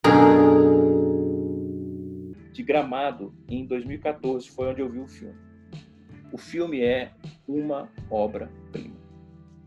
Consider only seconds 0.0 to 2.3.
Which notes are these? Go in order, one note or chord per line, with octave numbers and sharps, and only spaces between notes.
F#2 B2 D3 G#4 A#4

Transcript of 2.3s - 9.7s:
de Gramado em 2014, foi onde eu vi o filme. O filme é uma obra-prima.